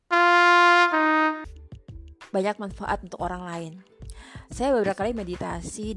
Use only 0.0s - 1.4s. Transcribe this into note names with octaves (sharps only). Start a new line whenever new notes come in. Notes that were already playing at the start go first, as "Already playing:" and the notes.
F4
D#4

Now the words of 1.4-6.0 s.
banyak manfaat untuk orang lain. Saya beberapa kali meditasi